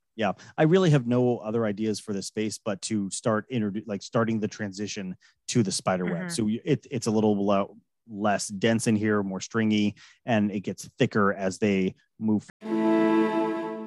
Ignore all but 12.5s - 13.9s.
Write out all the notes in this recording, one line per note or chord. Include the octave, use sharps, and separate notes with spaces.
A3 E4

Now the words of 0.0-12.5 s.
Yeah, I really have no other ideas for this space, but to start introdu- like starting the transition to the spider web. Mhm. So it, it's a little lo- less dense in here, more stringy, and it gets thicker as they move Mhm.